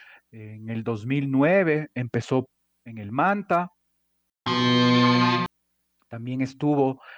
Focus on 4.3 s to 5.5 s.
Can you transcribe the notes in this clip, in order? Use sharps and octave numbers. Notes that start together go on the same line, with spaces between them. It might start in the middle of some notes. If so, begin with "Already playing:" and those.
B2 F3